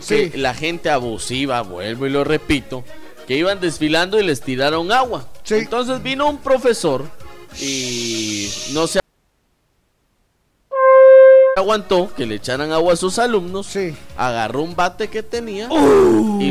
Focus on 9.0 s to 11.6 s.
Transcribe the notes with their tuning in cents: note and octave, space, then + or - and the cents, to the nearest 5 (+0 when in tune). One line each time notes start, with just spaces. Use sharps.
C5 +15